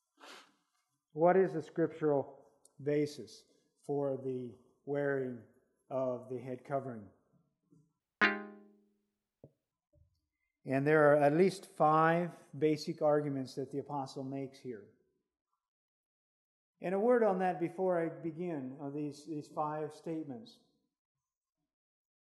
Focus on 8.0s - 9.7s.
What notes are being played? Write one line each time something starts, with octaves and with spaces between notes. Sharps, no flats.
G#3 D#4 F4 G4